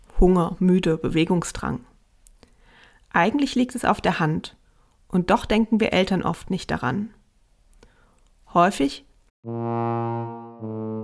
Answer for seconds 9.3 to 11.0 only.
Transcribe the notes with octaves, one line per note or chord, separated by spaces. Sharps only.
A#2
A2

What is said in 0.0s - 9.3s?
Hunger, Müde, Bewegungsdrang. Eigentlich liegt es auf der Hand Und doch denken wir Eltern oft nicht daran. Häufig